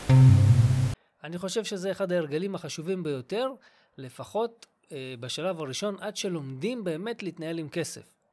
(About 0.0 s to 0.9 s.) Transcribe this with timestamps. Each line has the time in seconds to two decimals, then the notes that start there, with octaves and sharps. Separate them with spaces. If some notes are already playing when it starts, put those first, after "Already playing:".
0.09 C3
0.29 G2
0.48 A#2
0.67 C3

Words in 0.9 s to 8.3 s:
אני חושב שזה אחד ההרגלים החשובים ביותר, לפחות uh, בשלב הראשון, עד שלומדים באמת להתנהל עם כסף.